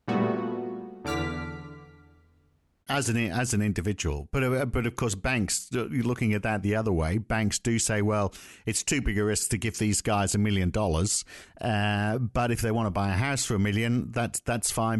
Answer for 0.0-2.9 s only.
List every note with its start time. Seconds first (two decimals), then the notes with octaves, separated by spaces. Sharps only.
0.08 A#2 G3 A3 B3 F#4
1.05 E2 D3 D6 F6 B6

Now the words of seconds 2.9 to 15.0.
As an as an individual, but uh, but of course banks uh, looking at that the other way, banks do say, well, it's too big a risk to give these guys a million dollars, uh, but if they want to buy a house for a million, that's that's fine